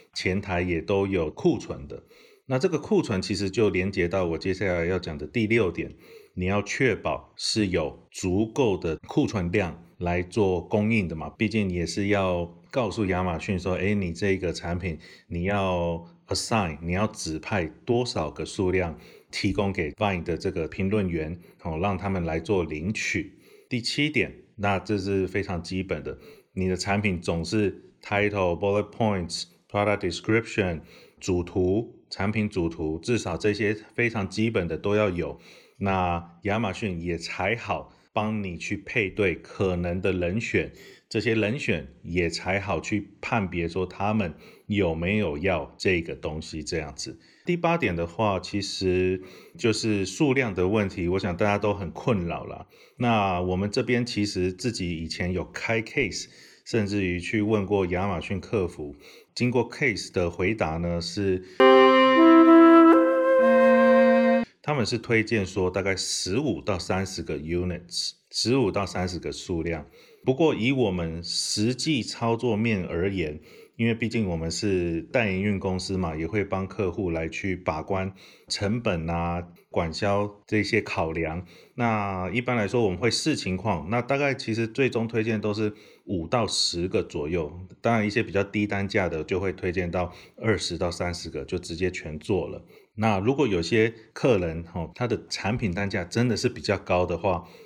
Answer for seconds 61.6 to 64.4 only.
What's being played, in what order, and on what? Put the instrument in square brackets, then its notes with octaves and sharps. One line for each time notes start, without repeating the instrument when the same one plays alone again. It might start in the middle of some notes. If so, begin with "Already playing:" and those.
Already playing: [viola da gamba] C4 [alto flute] G4
[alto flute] E4
E4
C5
[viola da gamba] A#3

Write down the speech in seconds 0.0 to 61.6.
前台也都有库存的。那这个库存其实就连接到我接下来要讲的第六点，你要确保是有足够的库存量来做供应的嘛，毕竟也是要告诉亚马逊说，哎，你这个产品你要 assign，你要指派多少个数量 提供给 Vine 的这个评论员，哦，让他们来做领取。第七点，那这是非常基本的，你的产品总是 title、bullet points、product description、主图、产品主图，至少这些非常基本的都要有。那亚马逊也才好帮你去配对可能的人选，这些人选也才好去判别说他们有没有要这个东西这样子。第八点的话，其实就是数量的问题，我想大家都很困扰了。那我们这边其实自己以前有开 case，甚至于去问过亚马逊客服，经过 case 的回答呢，是